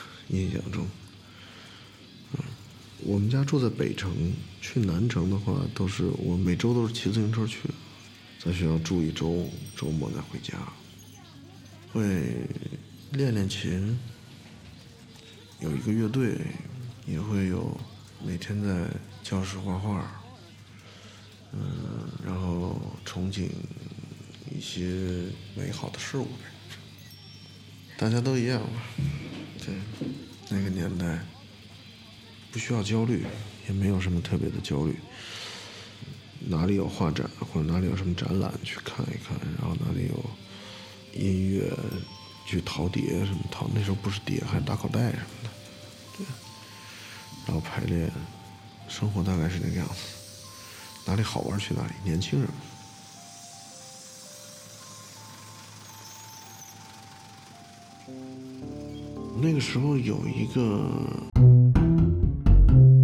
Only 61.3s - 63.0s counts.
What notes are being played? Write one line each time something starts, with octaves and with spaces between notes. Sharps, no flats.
B2
E3
F2
C#3
F#1
C3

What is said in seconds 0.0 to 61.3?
印象中，嗯，我们家住在北城，去南城的话，都是我每周都是骑自行车去，在学校住一周，周末再回家。会练练琴，有一个乐队，也会有每天在教室画画。嗯，然后憧憬一些美好的事物呗，大家都一样吧。对，那个年代不需要焦虑，也没有什么特别的焦虑。哪里有画展或者哪里有什么展览去看一看，然后哪里有音乐去淘碟什么淘，那时候不是碟，还是打口袋什么的。对，然后排练，生活大概是那个样子。哪里好玩去哪里，年轻人。那个时候有一个，